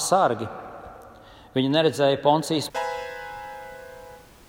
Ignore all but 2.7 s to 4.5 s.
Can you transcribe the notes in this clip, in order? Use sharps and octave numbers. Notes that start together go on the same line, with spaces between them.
B4 C5 E5 G#5 A#5 B5